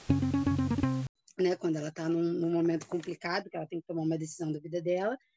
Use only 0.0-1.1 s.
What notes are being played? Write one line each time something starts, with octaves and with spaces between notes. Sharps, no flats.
F#2 C#3 C#4
C4
C#4
F#2 C#3 C#4
C4
A#3
C#4
C3 C4